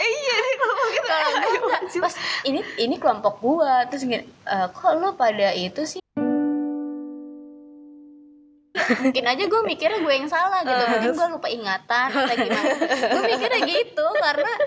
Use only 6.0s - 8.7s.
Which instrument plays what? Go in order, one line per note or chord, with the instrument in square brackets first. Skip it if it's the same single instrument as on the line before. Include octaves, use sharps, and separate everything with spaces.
[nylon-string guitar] B3 D4